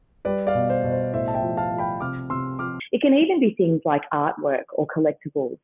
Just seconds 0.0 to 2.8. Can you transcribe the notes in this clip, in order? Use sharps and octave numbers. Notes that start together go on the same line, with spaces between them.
G3 B4 D5
D5 F5
B2
C5
B2
C5
A2 C5 E5
A5
E5 G5
F3
F5 A5
F3
G5 B5
C3 D6 F6
C3 C6 E6
F3 D6 F6